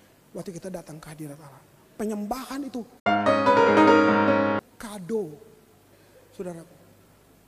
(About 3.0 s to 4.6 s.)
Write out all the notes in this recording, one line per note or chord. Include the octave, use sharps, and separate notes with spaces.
G#2 F5
C#4 D#5
C#4 B4
A#4
G#2 G#4
D#4
C#4 A#4
G#2
C#4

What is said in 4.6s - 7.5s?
kado. Saudara.